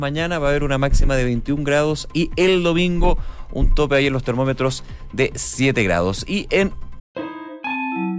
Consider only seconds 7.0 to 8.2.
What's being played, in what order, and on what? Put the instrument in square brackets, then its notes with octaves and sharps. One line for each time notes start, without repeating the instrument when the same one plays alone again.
[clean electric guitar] D#4 E4 C5
[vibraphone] C4 [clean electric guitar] G#5 A5
[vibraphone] F#3 E4